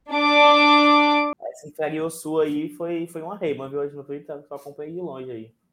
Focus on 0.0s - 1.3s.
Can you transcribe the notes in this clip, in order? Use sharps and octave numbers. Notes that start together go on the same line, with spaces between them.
D4 D6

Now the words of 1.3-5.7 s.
Essa inferior sul aí foi, foi uma rei, viu? Hoje no Twitter, só acompanhei de longe aí.